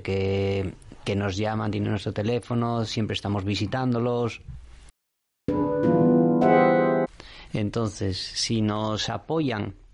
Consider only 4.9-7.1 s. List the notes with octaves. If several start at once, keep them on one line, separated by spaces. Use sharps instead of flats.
D4 G#4 B4
E3 G3 B3 E4 F4
G4 G#4 C5 E5 F#5